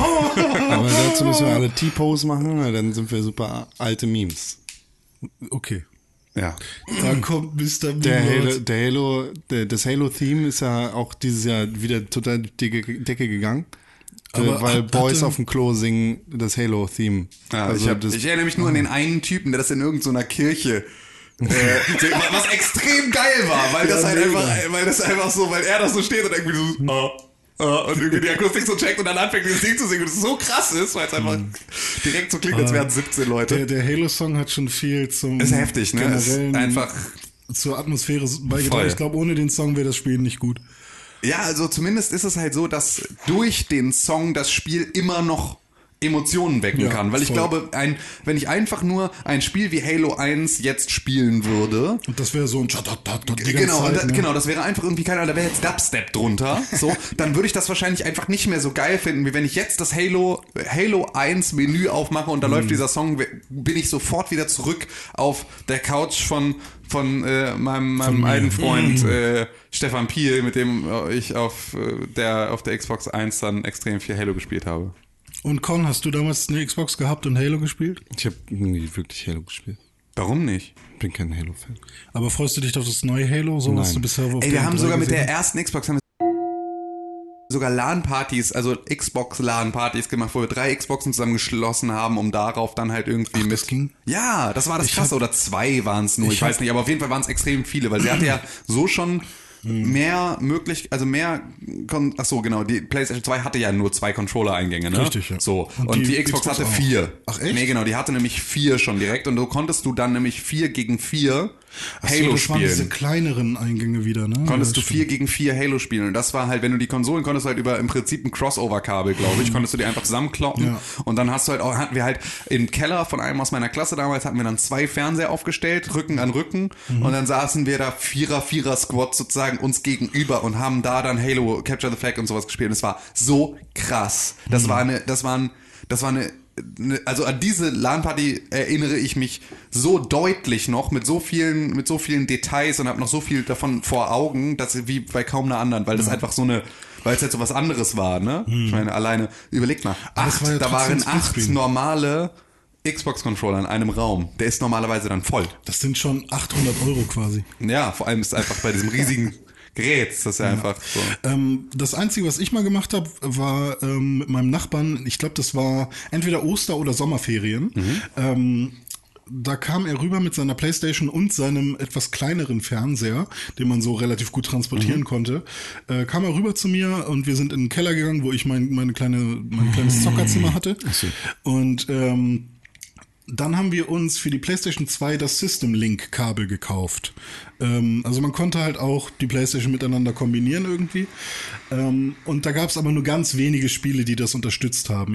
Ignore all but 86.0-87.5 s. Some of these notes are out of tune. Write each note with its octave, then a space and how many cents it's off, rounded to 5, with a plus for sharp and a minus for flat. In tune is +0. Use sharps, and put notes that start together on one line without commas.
F4 -40 F5 +30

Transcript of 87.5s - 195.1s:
sogar LAN-Partys, also Xbox-LAN-Partys gemacht, wo wir drei Xboxen zusammengeschlossen haben, um darauf dann halt irgendwie mit. das ging? Ja, das war das krasse. Oder zwei waren es nur, ich, ich hab- weiß nicht, aber auf jeden Fall waren es extrem viele, weil sie hatte ja so schon mehr möglich, also mehr, Kon ach so genau, die PlayStation 2 hatte ja nur zwei Controller-Eingänge, ne? Richtig, ja. So Und und, die die, Xbox, Xbox hatte auch. vier. Ach, echt? Nee, genau, die hatte nämlich vier schon direkt und du konntest du dann nämlich vier gegen vier Ach so, Halo das waren diese spielen kleineren Eingänge wieder, ne? konntest ja, du vier gegen vier Halo spielen. Und das war halt, wenn du die Konsolen konntest halt über im Prinzip ein Crossover-Kabel, glaube ich, konntest du die einfach zusammenkloppen. Ja. Und dann hast du halt auch, hatten wir halt im Keller von einem aus meiner Klasse damals, hatten wir dann zwei Fernseher aufgestellt, Rücken an Rücken. Und dann saßen wir da Vierer, Vierer-Squad sozusagen uns gegenüber und haben da dann Halo, Capture the Flag und sowas gespielt. Und es war so krass. Das war eine, das war ein, das war eine- also an diese LAN-Party erinnere ich mich so deutlich noch mit so vielen, mit so vielen Details und habe noch so viel davon vor Augen, dass wie bei kaum einer anderen, weil das einfach so eine, weil es halt so was anderes war, ne? Ich meine, alleine, überleg mal, acht, war ja da waren acht normale Xbox-Controller in einem Raum. Der ist normalerweise dann voll. Das sind schon 800 Euro quasi. Ja, vor allem ist einfach bei diesem riesigen Gerät, ist das ja, einfach so. Ähm, das Einzige, was ich mal gemacht habe, war ähm, mit meinem Nachbarn, ich glaube, das war entweder Oster- oder Sommerferien. Ähm, da kam er rüber mit seiner Playstation und seinem etwas kleineren Fernseher, den man so relativ gut transportieren konnte. Äh, kam er rüber zu mir und wir sind in den Keller gegangen, wo ich mein, meine kleine, mein kleines Zockerzimmer hatte. Und ähm, dann haben wir uns für die PlayStation 2 das System Link Kabel gekauft. Ähm, also man konnte halt auch die PlayStation miteinander kombinieren irgendwie. Ähm, und da gab es aber nur ganz wenige Spiele, die das unterstützt haben.